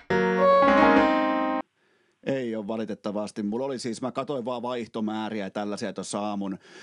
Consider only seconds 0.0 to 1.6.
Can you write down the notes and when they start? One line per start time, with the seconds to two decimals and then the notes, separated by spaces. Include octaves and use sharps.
0.10 F#3 A#3
0.40 C#5
0.62 C#4
0.68 G#3 C4
0.77 D#4
0.82 A#3 C#4
0.96 C4 D#4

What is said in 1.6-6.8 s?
ei ole valitettavasti. Mulla oli siis, mä katsoin vaan vaihtomääriä ja tällaisia tuossa aamun,